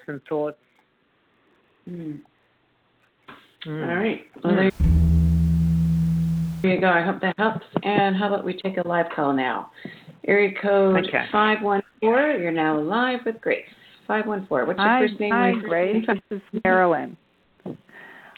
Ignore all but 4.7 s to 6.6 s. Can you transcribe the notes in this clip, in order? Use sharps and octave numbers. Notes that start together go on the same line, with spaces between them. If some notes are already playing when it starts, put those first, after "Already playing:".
D#2 E3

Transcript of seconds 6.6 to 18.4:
you go. I hope that helps. And how about we take a live call now? Area code okay. 514. You're now live with Grace. 514. What's your hi, first name? Hi, Grace. This is Carolyn. Um,